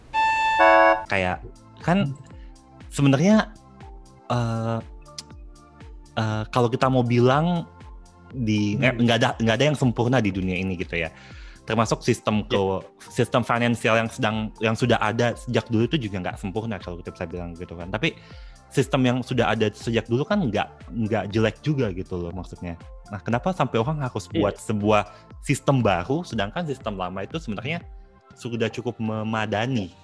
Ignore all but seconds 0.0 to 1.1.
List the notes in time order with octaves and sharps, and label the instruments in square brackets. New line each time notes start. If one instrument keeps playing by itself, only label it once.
[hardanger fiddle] A5
[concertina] E4 C#5 F#5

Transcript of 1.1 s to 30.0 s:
kayak kan sebenarnya uh, uh, kalau kita mau bilang di hmm. nggak ada nggak ada yang sempurna di dunia ini gitu ya termasuk sistem ke yeah. sistem finansial yang sedang yang sudah ada sejak dulu itu juga nggak sempurna kalau kita bisa bilang gitu kan tapi sistem yang sudah ada sejak dulu kan nggak nggak jelek juga gitu loh maksudnya. Nah kenapa sampai orang harus iya. buat yeah. sebuah sistem baru, sedangkan sistem lama itu sebenarnya sudah cukup memadani